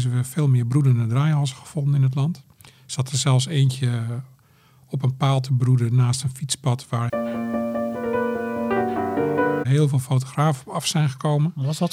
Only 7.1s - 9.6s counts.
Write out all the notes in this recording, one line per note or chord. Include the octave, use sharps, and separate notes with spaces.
A#2 D5
A#2
A#2 D5
A#2 D5
A#2 B4
A#4
A#2 B4
A#2
A#2
G4
G2 F#4
G2 F#4
D3 A#4
D3 B4